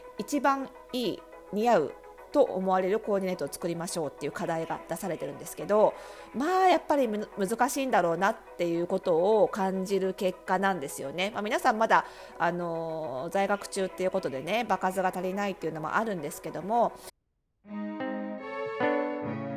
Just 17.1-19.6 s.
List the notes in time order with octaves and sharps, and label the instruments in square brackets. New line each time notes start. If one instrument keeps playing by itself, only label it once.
[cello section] G#3 D#4
[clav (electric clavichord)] C4
[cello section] A4 C#5
[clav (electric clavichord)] B3 D4
[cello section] A2 C#3 C#4